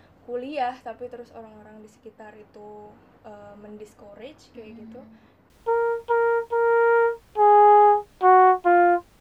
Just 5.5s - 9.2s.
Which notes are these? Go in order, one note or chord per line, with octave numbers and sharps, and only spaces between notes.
A#4
A#4
A#4
G#4
F#4
F4